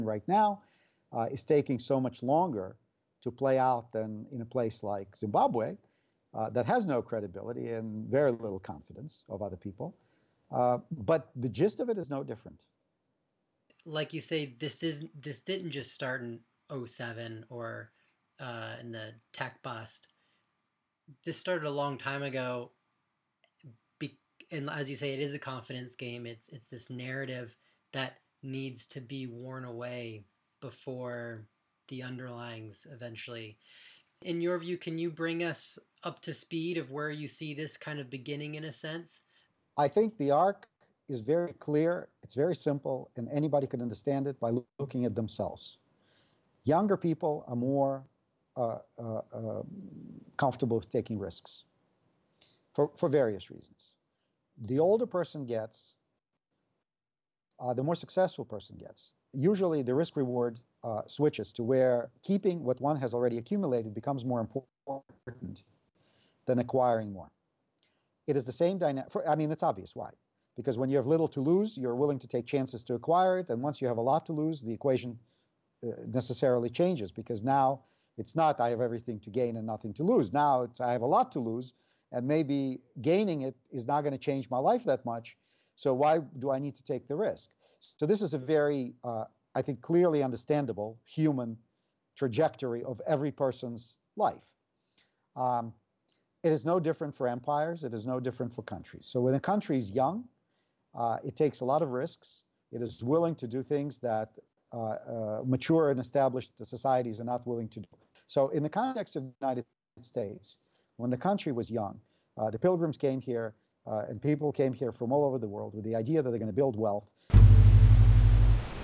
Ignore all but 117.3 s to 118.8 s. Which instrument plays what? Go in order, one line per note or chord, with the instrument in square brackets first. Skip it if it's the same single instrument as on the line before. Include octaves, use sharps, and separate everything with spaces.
[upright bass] G1 A2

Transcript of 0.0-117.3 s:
right now uh, is taking so much longer to play out than in a place like Zimbabwe, uh, that has no credibility and very little confidence of other people. Uh, but the gist of it is no different. Like you say, this is this didn't just start in 07 or uh, in the tech bust. This started a long time ago. And as you say, it is a confidence game. It's it's this narrative that needs to be worn away before the underlyings eventually. In your view, can you bring us up to speed of where you see this kind of beginning in a sense? I think the arc is very clear, it's very simple, and anybody can understand it by looking at themselves. Younger people are more uh, uh, uh, comfortable with taking risks for, for various reasons. The older person gets, uh, the more successful person gets. Usually, the risk reward uh, switches to where keeping what one has already accumulated becomes more important than acquiring more. It is the same dynamic. I mean, it's obvious why. Because when you have little to lose, you're willing to take chances to acquire it. And once you have a lot to lose, the equation uh, necessarily changes because now it's not I have everything to gain and nothing to lose. Now I have a lot to lose, and maybe gaining it is not going to change my life that much. So why do I need to take the risk? So this is a very, uh, I think, clearly understandable human trajectory of every person's life. Um, it is no different for empires. It is no different for countries. So when a country is young, uh, it takes a lot of risks. It is willing to do things that uh, uh, mature and established societies are not willing to do. So, in the context of the United States, when the country was young, uh, the pilgrims came here, uh, and people came here from all over the world with the idea that they're going to build wealth,